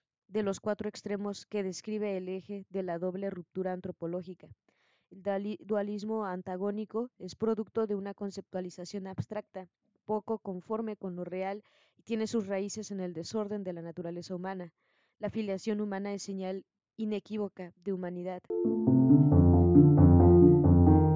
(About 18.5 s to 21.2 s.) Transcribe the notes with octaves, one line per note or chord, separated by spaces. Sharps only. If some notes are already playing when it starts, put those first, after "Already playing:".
Already playing: F4 A4
A3
C3
D3
F2
F3
D3
F2
F3
D3
F2
D#3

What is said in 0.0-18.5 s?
de los cuatro extremos que describe el eje de la doble ruptura antropológica. El dualismo antagónico es producto de una conceptualización abstracta, poco conforme con lo real y tiene sus raíces en el desorden de la naturaleza humana. La filiación humana es señal inequívoca de humanidad.